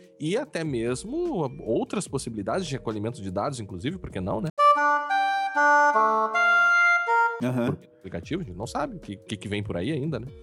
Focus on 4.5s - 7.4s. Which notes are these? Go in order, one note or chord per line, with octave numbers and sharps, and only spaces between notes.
D5
D4
G5
D4
A3
F5
A#4